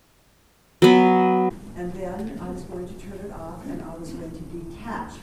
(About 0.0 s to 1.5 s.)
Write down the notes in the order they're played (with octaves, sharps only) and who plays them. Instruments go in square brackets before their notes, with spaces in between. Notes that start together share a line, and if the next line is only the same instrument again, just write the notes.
[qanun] F#3 B3